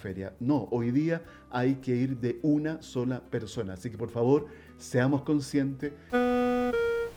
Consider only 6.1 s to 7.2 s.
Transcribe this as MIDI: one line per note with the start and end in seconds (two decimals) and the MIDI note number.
6.13 6.71 59
6.73 7.04 70